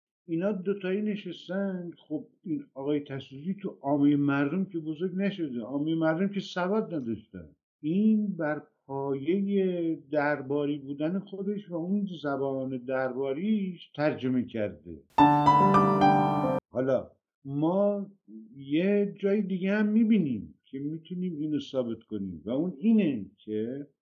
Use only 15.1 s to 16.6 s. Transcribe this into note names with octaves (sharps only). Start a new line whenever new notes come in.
D3 A5
B5
G3
D6
D3 G5
C4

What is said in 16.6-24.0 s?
حالا ما یه جای دیگه هم می‌بینیم که می‌تونیم اینو ثابت کنیم و اون اینه که